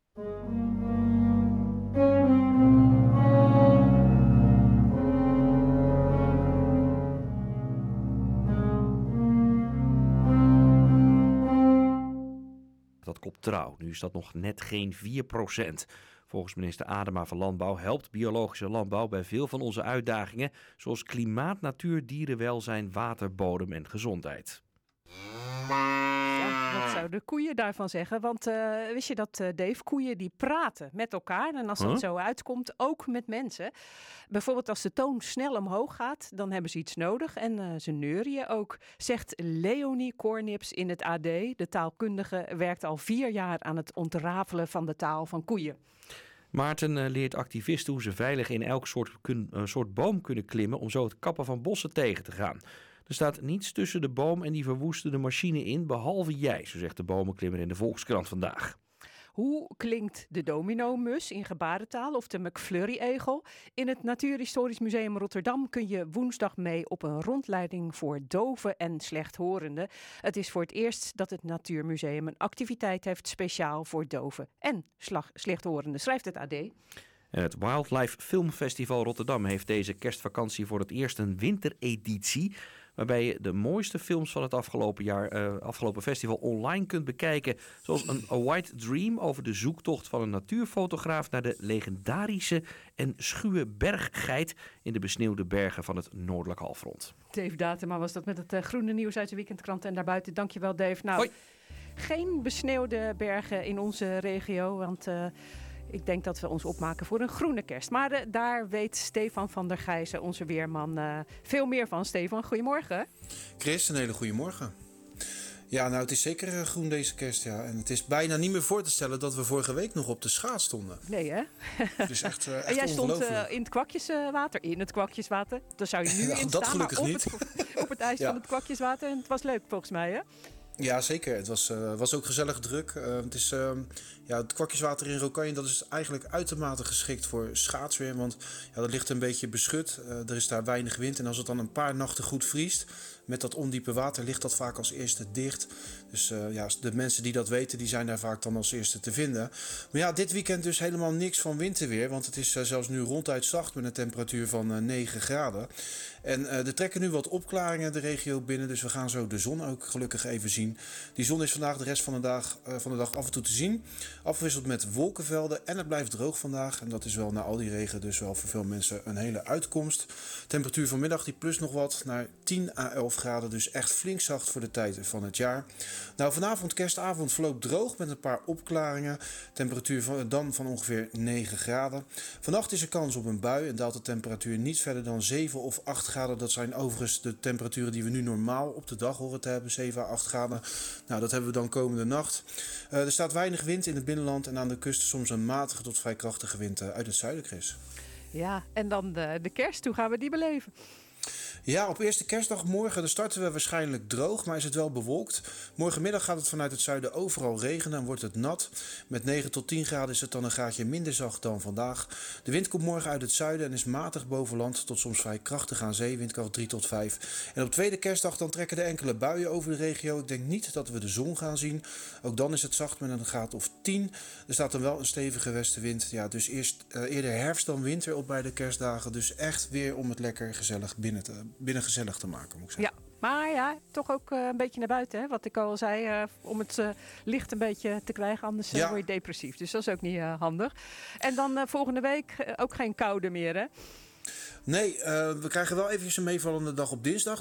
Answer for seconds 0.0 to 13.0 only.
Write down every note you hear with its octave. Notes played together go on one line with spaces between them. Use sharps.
G1 G2 G#3
A#3
A#3
C#4
C4
C2 A#2 C4
C#4
A#3
F1 F2 C#3 C4
C#4
C4
C4
G#3
C2 A#2
G#3
A#3
C2 C3
C4
C4
C4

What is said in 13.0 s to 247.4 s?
Dat kopt trouw. Nu is dat nog net geen 4%. Volgens minister Adema van Landbouw helpt biologische landbouw bij veel van onze uitdagingen, zoals klimaat, natuur, dierenwelzijn, water, bodem en gezondheid. Ja, wat zouden de koeien daarvan zeggen? Want eh, wist je dat, eh, Dave, koeien die praten met elkaar. En als dat Huh? zo uitkomt, ook met mensen. Bijvoorbeeld als de toon snel omhoog gaat, dan hebben ze iets nodig. En eh, ze neurien ook, zegt Leonie Kornips in het AD. De taalkundige werkt al vier jaar aan het ontrafelen van de taal van koeien. Maarten leert activisten hoe ze veilig in elk soort, kun- soort boom kunnen klimmen om zo het kappen van bossen tegen te gaan. Er staat niets tussen de boom en die verwoestende machine in, behalve jij, zo zegt de bomenklimmer in de Volkskrant vandaag. Hoe klinkt de domino-mus in gebarentaal of de McFlurry-egel? In het Natuurhistorisch Museum Rotterdam kun je woensdag mee op een rondleiding voor doven en slechthorenden. Het is voor het eerst dat het Natuurmuseum een activiteit heeft speciaal voor doven en slechthorenden, schrijft het AD. En het Wildlife Film Festival Rotterdam heeft deze kerstvakantie voor het eerst een wintereditie. Waarbij je de mooiste films van het afgelopen, jaar, eh, afgelopen festival online kunt bekijken. Zoals een A White Dream over de zoektocht van een natuurfotograaf naar de legendarische en schuwe berggeit in de besneeuwde bergen van het noordelijk halfrond. Dave Datema was dat met het eh, groene nieuws uit de weekendkrant en daarbuiten. Dankjewel Dave. Nou, geen besneeuwde bergen in onze regio, want eh, ik denk dat we ons opmaken voor een groene kerst. Maar eh, daar weet Stefan van der Gijzen, onze weerman, eh, veel meer van. Stefan, goedemorgen. Chris, een hele goede morgen. Ja, nou het is zeker eh, groen deze kerst, ja. En het is bijna niet meer voor te stellen dat we vorige week nog op de schaats stonden. Nee hè? Het is echt, echt en jij stond in het kwakjeswater, in het kwakjeswater. Daar zou je nu in dat staan, maar op niet. het, op het ijs Ja. van het kwakjeswater. En het was leuk volgens mij hè? Ja, zeker. Het was, eh, was ook gezellig druk. Eh, het, is, eh, ja, het kwakjeswater in Rokanje dat is eigenlijk uitermate geschikt voor schaatsweer. Want ja, dat ligt een beetje beschut. Eh, er is daar weinig wind. En als het dan een paar nachten goed vriest, met dat ondiepe water, ligt dat vaak als eerste dicht. Dus ja, de mensen die dat weten, die zijn daar vaak dan als eerste te vinden. Maar ja, dit weekend dus helemaal niks van winterweer. Want het is zelfs nu ronduit zacht met een temperatuur van eh, 9 graden. En er trekken nu wat opklaringen de regio binnen. Dus we gaan zo de zon ook gelukkig even zien. Die zon is vandaag de rest van de, dag, eh, van de dag af en toe te zien. Afgewisseld met wolkenvelden. En het blijft droog vandaag. En dat is wel na al die regen dus wel voor veel mensen een hele uitkomst. Temperatuur vanmiddag die plus nog wat naar 10 à 11 graden. Dus echt flink zacht voor de tijd van het jaar. Nou, vanavond kerstavond verloopt droog met een paar opklaringen. Temperatuur dan van ongeveer 9 graden. Vannacht is er kans op een bui en daalt de temperatuur niet verder dan 7 of 8 graden. Dat zijn overigens de temperaturen die we nu normaal op de dag horen te hebben, 7 à 8 graden. Nou, dat hebben we dan komende nacht. Eh, er staat weinig wind in het binnenland en aan de kust soms een matige tot vrij krachtige wind eh, uit het zuiden. Ja, en dan de, de kerst. Hoe gaan we die beleven? Ja, op eerste kerstdag morgen dan starten we waarschijnlijk droog, maar is het wel bewolkt. Morgenmiddag gaat het vanuit het zuiden overal regenen en wordt het nat. Met 9 tot 10 graden is het dan een graadje minder zacht dan vandaag. De wind komt morgen uit het zuiden en is matig boven land tot soms vrij krachtig aan zee, windkracht 3 tot 5. En op tweede kerstdag dan trekken er enkele buien over de regio. Ik denk niet dat we de zon gaan zien. Ook dan is het zacht met een graad of 10. Er staat dan wel een stevige westenwind. Ja, dus eerst eh, eerder herfst dan winter op beide kerstdagen. Dus echt weer om het lekker gezellig binnen, te, binnen gezellig te maken, moet ik zeggen. Ja, maar ja, toch ook eh, een beetje naar buiten. Hè? Wat ik al zei, eh, om het eh, licht een beetje te krijgen. Anders eh, Ja. word je depressief. Dus dat is ook niet eh, handig. En dan eh, volgende week eh, ook geen koude meer, hè? Nee, eh, we krijgen wel eventjes een meevallende dag op dinsdag.